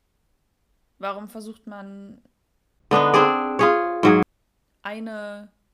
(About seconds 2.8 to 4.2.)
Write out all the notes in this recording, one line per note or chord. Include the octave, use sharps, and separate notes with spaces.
D3 B3 D4 D#4
C4 D4 G#4 D5
F4 G#4 C#5
G#2 F#3 G#4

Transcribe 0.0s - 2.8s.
Warum versucht man